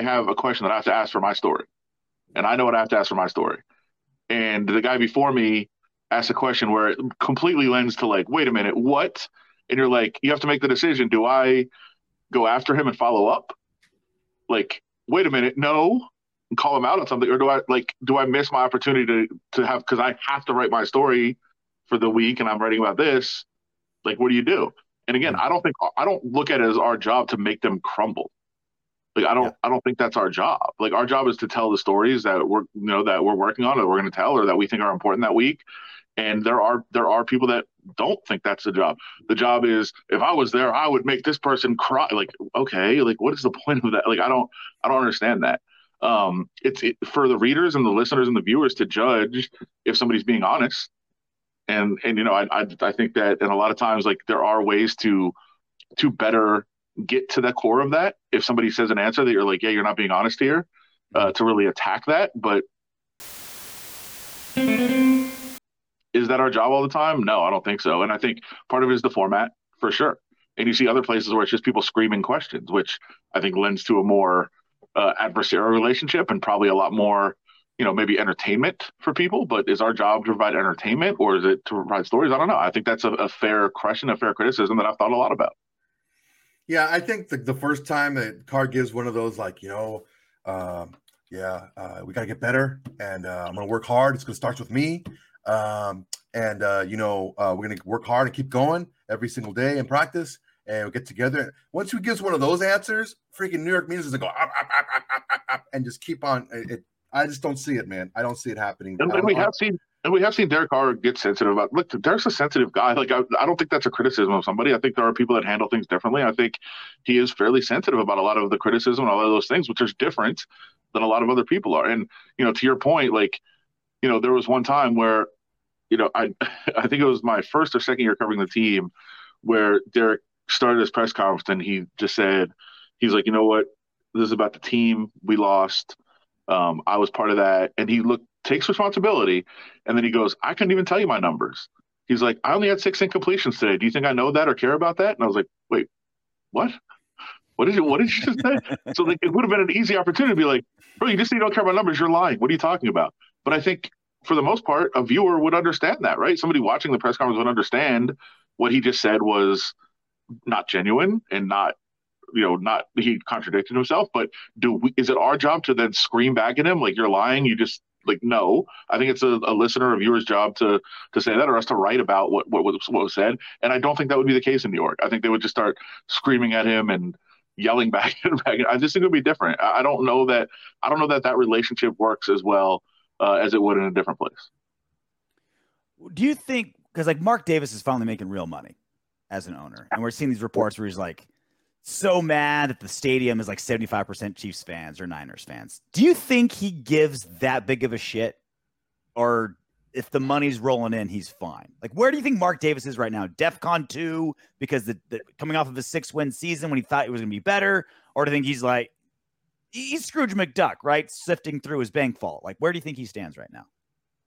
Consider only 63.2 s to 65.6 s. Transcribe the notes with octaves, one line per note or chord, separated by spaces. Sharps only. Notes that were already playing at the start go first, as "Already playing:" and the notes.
C4
A3
B3
C4